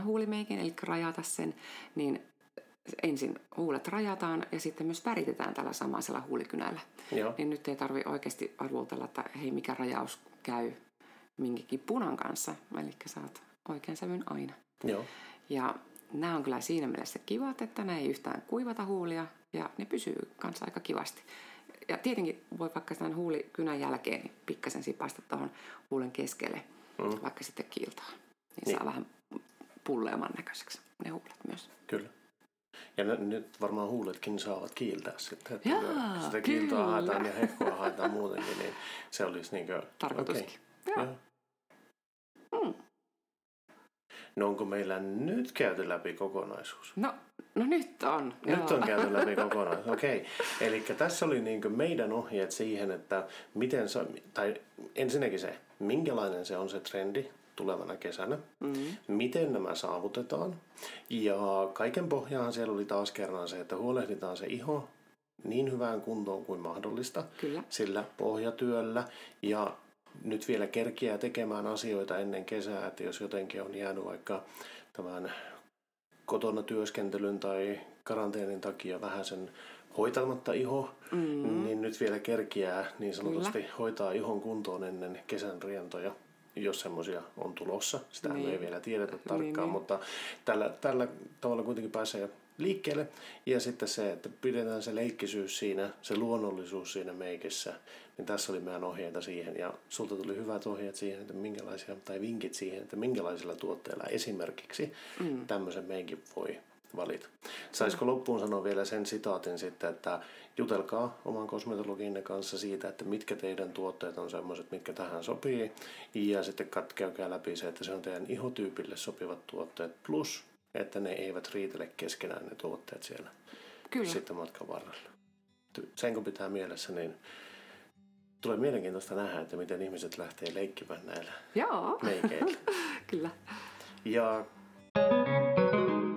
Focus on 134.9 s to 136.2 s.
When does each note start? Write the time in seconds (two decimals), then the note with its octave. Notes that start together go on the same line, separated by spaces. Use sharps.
134.96 G#3 C#5
135.11 B3
135.26 C#3 C#4
135.57 F#3 B4
135.68 B4
135.73 G#3 F#4
135.88 G#3 D#4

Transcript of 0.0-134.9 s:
huulimeikin, eli rajata sen, niin ensin huulet rajataan ja sitten myös väritetään tällä samaisella huulikynällä. Joo. Niin nyt ei tarvi oikeasti arvotella, että hei mikä rajaus käy minkäkin punan kanssa. Eli saat oikean sävyn aina. Joo. Ja nämä on kyllä siinä mielessä kivat, että ne ei yhtään kuivata huulia ja ne pysyy kanssa aika kivasti. Ja tietenkin voi vaikka tämän huulikynän jälkeen niin pikkasen sipasta tuohon huulen keskelle, mm. vaikka sitten kiiltaa. Niin, Niin. saa vähän pulleaman näköiseksi ne huulet myös. Kyllä. Ja ne, nyt varmaan huuletkin saavat kiiltää sitten. Että Jaa, sitä kiiltoa kyllä. haetaan ja hehkua haetaan muutenkin, niin se olisi niin kuin... Tarkoituskin. Okay. Joo. Joo. No onko meillä nyt käyty läpi kokonaisuus? No, no nyt on. Nyt Joo. on käyty läpi kokonaisuus, okei. Okay. Eli tässä oli niin meidän ohjeet siihen, että miten, sa- tai ensinnäkin se, minkälainen se on se trendi tulevana kesänä, mm-hmm. miten nämä saavutetaan. Ja kaiken pohjaan siellä oli taas kerran se, että huolehditaan se iho niin hyvään kuntoon kuin mahdollista Kyllä. sillä pohjatyöllä. Ja nyt vielä kerkiää tekemään asioita ennen kesää, että jos jotenkin on jäänyt vaikka tämän kotona työskentelyn tai karanteenin takia vähän sen hoitamatta iho, mm. niin nyt vielä kerkiää niin sanotusti Kyllä. hoitaa ihon kuntoon ennen kesän rientoja, jos semmoisia on tulossa. Sitä niin. Niin. ei vielä tiedetä tarkkaan, Niin, niin, niin. mutta tällä, tällä tavalla kuitenkin pääsee liikkeelle. Ja sitten se, että pidetään se leikkisyys siinä, se luonnollisuus siinä meikissä, niin tässä oli meidän ohjeita siihen. Ja sulta tuli hyvät ohjeet siihen, että minkälaisia, tai vinkit siihen, että minkälaisilla tuotteilla esimerkiksi mm. tämmöisen meikin voi valita. Saisiko loppuun sanoa vielä sen sitaatin sitten, että jutelkaa oman kosmetologinne kanssa siitä, että mitkä teidän tuotteet on semmoiset, mitkä tähän sopii. Ja sitten käykää läpi se, että se on teidän ihotyypille sopivat tuotteet plus, että ne eivät riitele keskenään ne tuotteet siellä Kyllä. sitten matkan varrella. Sen kun pitää mielessä, niin tulee mielenkiintoista nähdä, että miten ihmiset lähtee leikkimään näillä Joo, meikeillä. kyllä. Ja